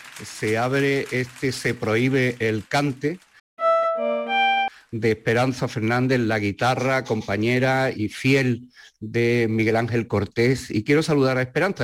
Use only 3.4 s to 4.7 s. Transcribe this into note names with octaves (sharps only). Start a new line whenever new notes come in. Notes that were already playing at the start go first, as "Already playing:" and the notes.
E5
A#3 D5
G5